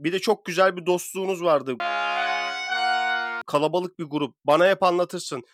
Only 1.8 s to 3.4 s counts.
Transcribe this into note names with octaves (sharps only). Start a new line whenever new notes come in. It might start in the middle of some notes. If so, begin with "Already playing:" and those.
Already playing: G#3 C#4 F4 F5
F#5
A#3 F4 F#5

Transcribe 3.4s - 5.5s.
Kalabalık bir grup. Bana hep anlatırsın.